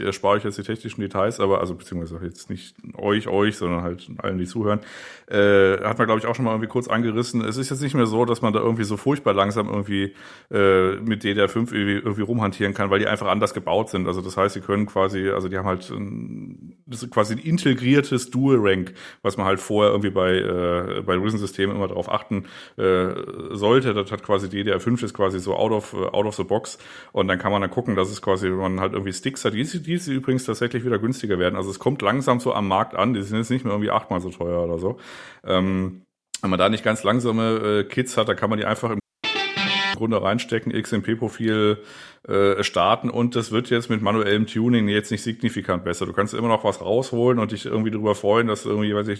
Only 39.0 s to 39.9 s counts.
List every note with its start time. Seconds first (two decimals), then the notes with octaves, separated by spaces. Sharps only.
39.25 A4
39.36 G4
39.57 G3
39.67 G3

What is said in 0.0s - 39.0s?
äh, spare euch jetzt die technischen Details, aber also beziehungsweise jetzt nicht euch, euch, sondern halt allen, die zuhören, äh, hat man glaube ich auch schon mal irgendwie kurz angerissen. Es ist jetzt nicht mehr so, dass man da irgendwie so furchtbar langsam irgendwie äh, mit DDR5 irgendwie, irgendwie rumhantieren kann, weil die einfach anders gebaut sind. Also das heißt, sie können quasi, also die haben halt, ist quasi ein integriertes Dual Rank, was man halt vorher irgendwie bei, äh, bei Risen-Systemen immer darauf achten äh, sollte. Das hat quasi die DDR5 ist quasi so out of, out of the box. Und dann kann man dann gucken, dass es quasi, wenn man halt irgendwie Sticks hat, die, die, die übrigens tatsächlich wieder günstiger werden. Also es kommt langsam so am Markt an. Die sind jetzt nicht mehr irgendwie achtmal so teuer oder so. Ähm, wenn man da nicht ganz langsame äh, Kits hat, da kann man die einfach im